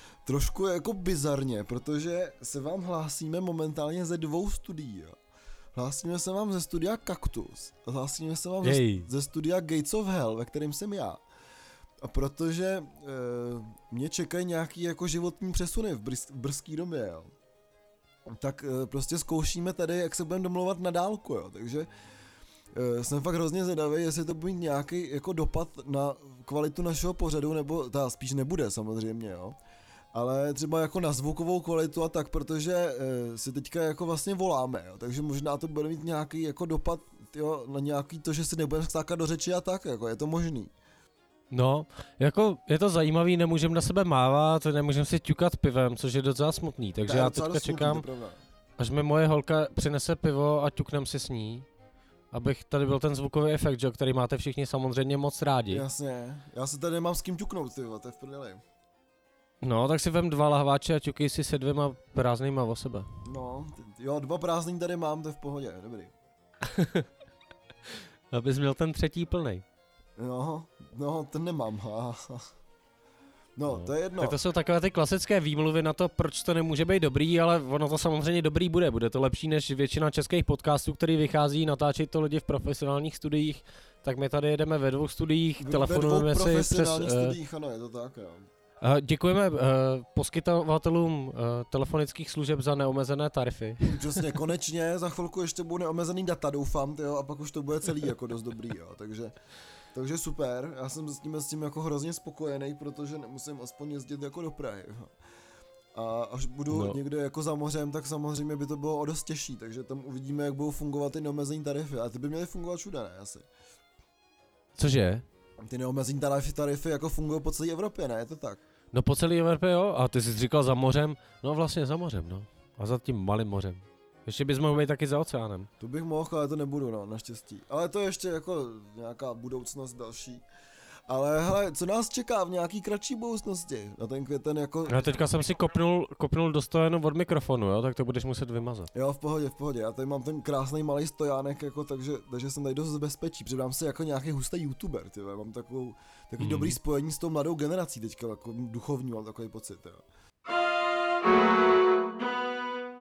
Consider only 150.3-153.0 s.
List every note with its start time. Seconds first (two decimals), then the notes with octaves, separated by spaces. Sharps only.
150.48 F4 D#5 F5
151.24 F#3 A3 A#3 F#4 G#4 B4
152.20 B3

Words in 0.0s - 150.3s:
trošku jako bizarně, protože se vám hlásíme momentálně ze dvou studií. Jo. Hlásíme se vám ze studia Cactus a hlásíme se vám ze, ze studia Gates of Hell, ve kterém jsem já. A protože e, mě čekají nějaký jako životní přesuny v, brz, v brzký době, jo. Tak e, prostě zkoušíme tady, jak se budeme domlouvat na dálku, jo. Takže e, jsem fakt hrozně zvědavý, jestli to bude nějaký jako dopad na kvalitu našeho pořadu, nebo ta spíš nebude samozřejmě, jo ale třeba jako na zvukovou kvalitu a tak, protože e, si teďka jako vlastně voláme, jo, takže možná to bude mít nějaký jako dopad jo, na nějaký to, že si nebudeme skákat do řeči a tak, jako je to možný. No, jako je to zajímavý, nemůžeme na sebe mávat, nemůžeme si ťukat pivem, což je docela smutný, takže já teďka čekám, smutný, až mi moje holka přinese pivo a ťuknem si s ní, abych tady byl ten zvukový efekt, že, který máte všichni samozřejmě moc rádi. Jasně, já se tady nemám s kým ťuknout, ty to je v prdeli. No, tak si vem dva lahváče a ťukej si se dvěma prázdnýma o sebe. No, jo, dva prázdný tady mám, to je v pohodě, dobrý. Abys měl ten třetí plný. No, no, ten nemám. No, no, to je jedno. Tak to jsou takové ty klasické výmluvy na to, proč to nemůže být dobrý, ale ono to samozřejmě dobrý bude. Bude to lepší než většina českých podcastů, který vychází, natáčet to lidi v profesionálních studiích. Tak my tady jedeme ve dvou studiích, telefonujeme si přes... Ve studiích, ano, je to tak, jo. Děkujeme uh, poskytovatelům uh, telefonických služeb za neomezené tarify. Přesně, konečně, za chvilku ještě bude neomezený data, doufám, tyjo, a pak už to bude celý jako dost dobrý, jo, takže, takže super, já jsem s tím, s tím jako hrozně spokojený, protože nemusím aspoň jezdit jako do Prahy. Jo. A až budu no. někde jako za mořem, tak samozřejmě by to bylo o dost těžší, takže tam uvidíme, jak budou fungovat ty neomezený tarify, a ty by měly fungovat všude, ne, asi. Cože? Ty neomezený tarify, tarify jako fungují po celé Evropě, ne, je to tak? No po celé Evropě jo, a ty jsi říkal za mořem, no vlastně za mořem, no. A za tím malým mořem. Ještě bys mohl být taky za oceánem. To bych mohl, ale to nebudu, no, naštěstí. Ale to je ještě jako nějaká budoucnost další. Ale hele, co nás čeká v nějaký kratší budoucnosti na ten květen jako... Já teďka jsem si kopnul, kopnul do stojanu od mikrofonu, jo, tak to budeš muset vymazat. Jo, v pohodě, v pohodě. Já tady mám ten krásný malý stojánek, jako, takže, takže jsem tady dost bezpečí. Předám se jako nějaký hustý youtuber, ty, mám takovou, takový hmm. dobrý spojení s tou mladou generací teďka, jako duchovní, mám takový pocit, jo.